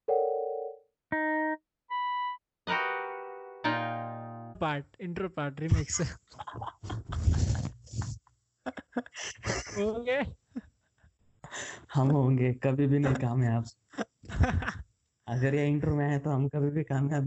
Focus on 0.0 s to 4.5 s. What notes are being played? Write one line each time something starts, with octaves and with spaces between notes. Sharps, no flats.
A4 A#4 C#5 D5 F#5 G5
D#4
B5
F#4 G4 A#4 B4 D#5
A#2 D#4 F4 G5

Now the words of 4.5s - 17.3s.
part intro part remix okay हम होंगे कभी भी नहीं काम है अगर ये इंट्रो में है तो हम कभी भी कामयाब